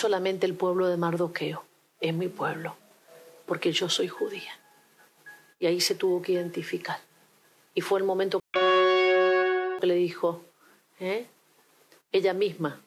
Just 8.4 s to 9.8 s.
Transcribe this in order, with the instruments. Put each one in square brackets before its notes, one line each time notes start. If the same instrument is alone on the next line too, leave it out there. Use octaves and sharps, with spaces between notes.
[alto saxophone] F#4 [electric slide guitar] C#5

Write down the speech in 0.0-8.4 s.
solamente el pueblo de Mardoqueo, es mi pueblo, porque yo soy judía. Y ahí se tuvo que identificar. Y fue el momento